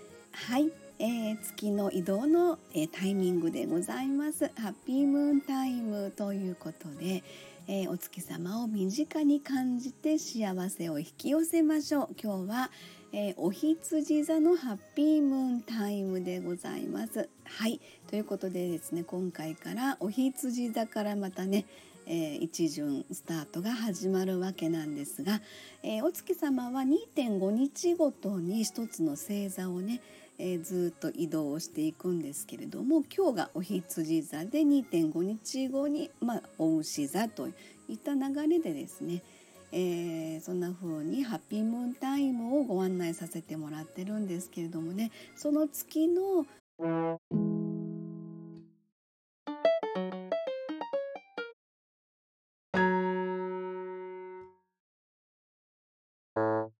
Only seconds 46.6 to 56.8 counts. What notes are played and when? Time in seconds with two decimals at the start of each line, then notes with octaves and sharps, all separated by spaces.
46.81 E3
47.31 E3 G#3
49.47 D4
49.65 E5
49.83 A4
49.95 F#3
50.12 F#3
50.32 E5
50.47 C5
50.69 D#4
50.81 A#5
50.93 C#5
51.15 G5
51.38 A#4
52.74 F#3 A#5 G#6
56.36 A2